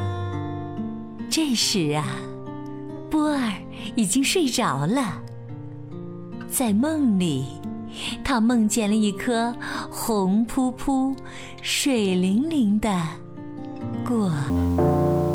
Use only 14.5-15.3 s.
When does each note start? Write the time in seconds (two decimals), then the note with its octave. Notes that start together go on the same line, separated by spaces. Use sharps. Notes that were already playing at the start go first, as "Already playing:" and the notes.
Already playing: F2
14.78 D3 F3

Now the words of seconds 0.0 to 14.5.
这时啊，波儿已经睡着了。在梦里，他梦见了一颗红扑扑、水灵灵的果